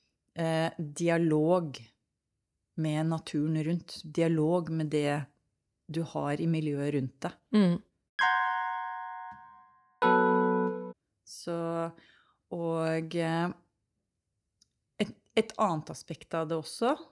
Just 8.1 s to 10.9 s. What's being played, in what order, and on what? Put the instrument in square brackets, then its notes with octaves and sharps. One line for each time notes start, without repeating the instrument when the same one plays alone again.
[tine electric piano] F#5 A#5 C6 G6 G#6
F#3 B3 A4 B4